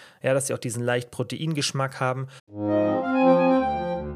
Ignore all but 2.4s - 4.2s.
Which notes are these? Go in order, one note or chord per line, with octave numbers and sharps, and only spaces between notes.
G#2
F3 D#5
C4
C4 F5
G#5
F3
G5
C4 G#5
G5
D2
G5
F3
D2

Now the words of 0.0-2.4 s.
Ja, dass sie auch diesen leicht Proteingeschmack haben.